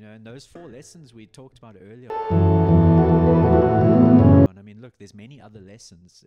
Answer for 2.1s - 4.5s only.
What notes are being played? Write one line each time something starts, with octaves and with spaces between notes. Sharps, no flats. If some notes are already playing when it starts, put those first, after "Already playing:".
Already playing: A4
F#2 E3
E2 E3
F#4
E2 E3 A4
B4
A4
A2 E3 F#4
E4
F#4
A2 E3 E4
B3
B3
F#2 C#3 E3 C#4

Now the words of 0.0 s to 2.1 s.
know, and those four lessons we talked about earlier